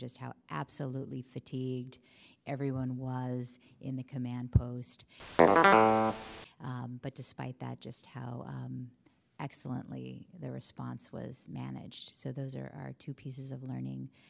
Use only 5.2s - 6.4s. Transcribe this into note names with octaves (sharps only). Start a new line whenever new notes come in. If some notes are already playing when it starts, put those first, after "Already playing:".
E2
G2
E3
G3
A2